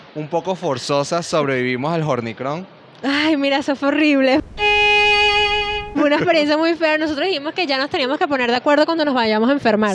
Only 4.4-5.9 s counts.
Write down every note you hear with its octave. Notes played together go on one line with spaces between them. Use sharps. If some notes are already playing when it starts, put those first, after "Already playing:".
G#4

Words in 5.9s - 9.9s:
Fue una experiencia muy fea. Nosotros dijimos que ya nos teníamos que poner de acuerdo cuando nos vayamos a enfermar.